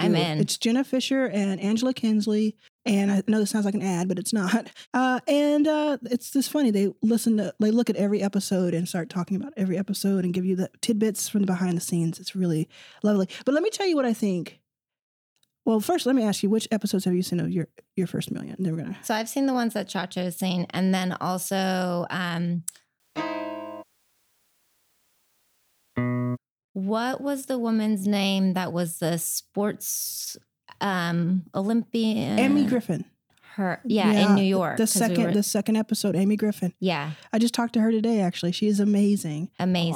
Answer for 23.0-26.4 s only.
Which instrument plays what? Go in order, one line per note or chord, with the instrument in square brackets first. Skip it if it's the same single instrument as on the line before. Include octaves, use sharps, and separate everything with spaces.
[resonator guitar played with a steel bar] G#2 D#4 E4 C5
[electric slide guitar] B2